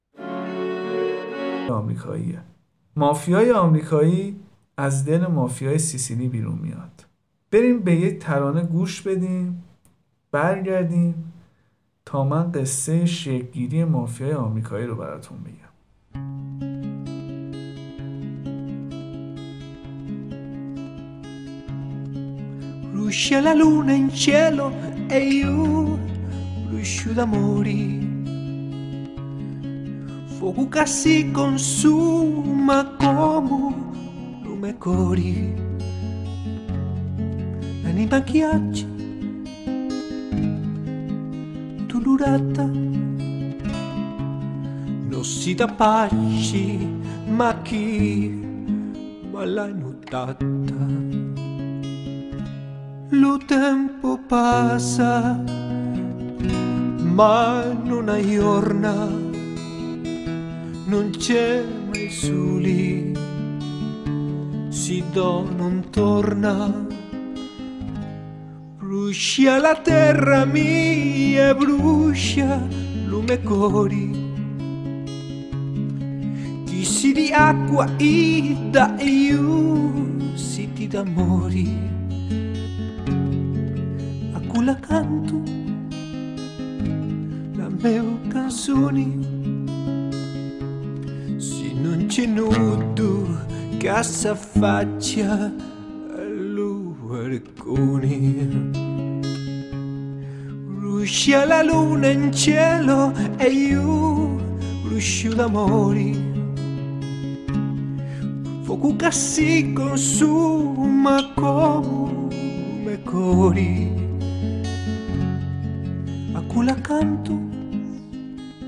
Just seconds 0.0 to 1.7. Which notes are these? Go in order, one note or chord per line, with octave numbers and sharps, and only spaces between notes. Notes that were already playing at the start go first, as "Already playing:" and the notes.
D3 F#3 A3 C#4 F4
F#4
D3 F#3 A#3
F#3 A#3 C#4 F#4